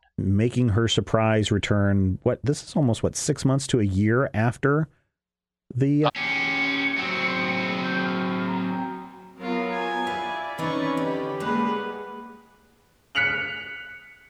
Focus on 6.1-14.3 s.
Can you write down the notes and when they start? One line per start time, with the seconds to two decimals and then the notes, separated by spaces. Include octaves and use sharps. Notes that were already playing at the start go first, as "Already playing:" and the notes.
6.16 C#4 G4 C#7
6.98 F#3 C4
7.83 G6
8.04 F6
8.47 A#5
9.39 F#3 B3 F4 A#4
9.73 G#5
10.07 E4 B4 D5 F5
10.58 E3 C4 C#4 D#4 B4 C#6
10.97 D3 D#4 G4 B5
11.40 G3 G#3 A#3 G#4 B4 F#5
13.15 F#6 B6 C#7 F7 F#7